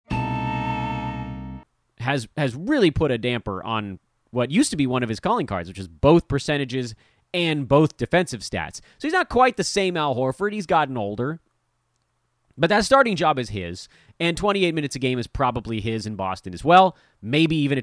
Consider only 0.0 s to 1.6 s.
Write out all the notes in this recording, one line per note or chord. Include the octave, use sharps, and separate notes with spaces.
C2 B2 A#3 D#4 A4 A5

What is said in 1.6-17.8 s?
has has really put a damper on what used to be one of his calling cards, which is both percentages and both defensive stats. So he's not quite the same Al Horford. He's gotten older. But that starting job is his, and 28 minutes a game is probably his in Boston as well, maybe even a